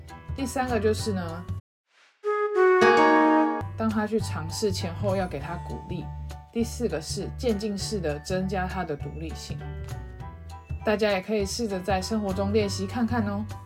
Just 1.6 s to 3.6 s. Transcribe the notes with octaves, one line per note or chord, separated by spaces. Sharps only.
G#4
F#4
A#3 G#4
D#4 C#5